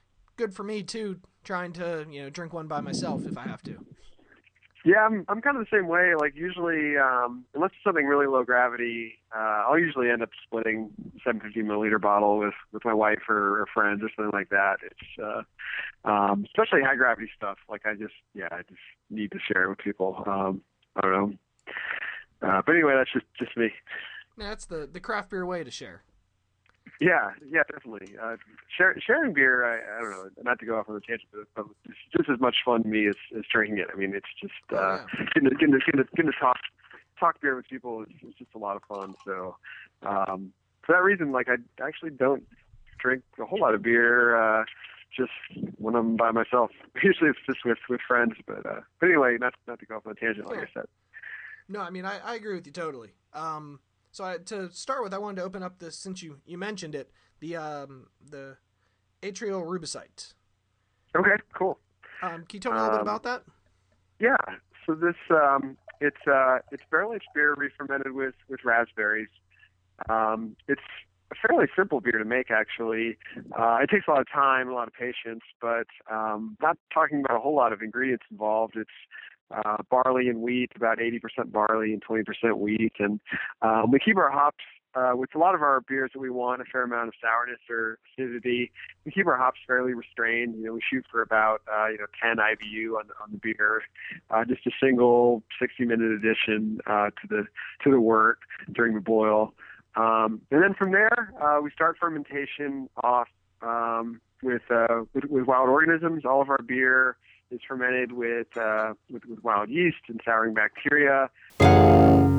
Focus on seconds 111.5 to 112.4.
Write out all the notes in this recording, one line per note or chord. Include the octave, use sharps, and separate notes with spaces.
A1 F#2 C#3 G#4 F5 F#5